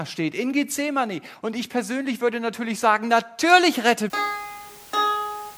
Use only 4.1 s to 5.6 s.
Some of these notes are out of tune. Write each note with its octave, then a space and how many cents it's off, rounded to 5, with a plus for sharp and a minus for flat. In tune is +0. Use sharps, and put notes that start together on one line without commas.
G#4 -15
G#4 +10